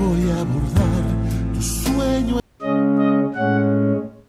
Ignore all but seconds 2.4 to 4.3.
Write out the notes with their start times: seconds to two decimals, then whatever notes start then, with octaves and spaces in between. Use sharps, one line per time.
2.62 C#3 G#3 C#4 D#5
2.98 D#5
3.34 A2 G#3 C#4 F#5